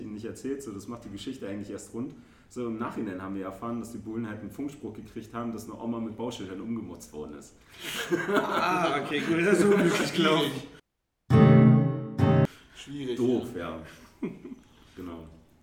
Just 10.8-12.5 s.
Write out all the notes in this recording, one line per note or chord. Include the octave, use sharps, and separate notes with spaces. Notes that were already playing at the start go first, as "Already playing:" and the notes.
C3 D#3 A3 C#4
C3 D#3 A3 C#4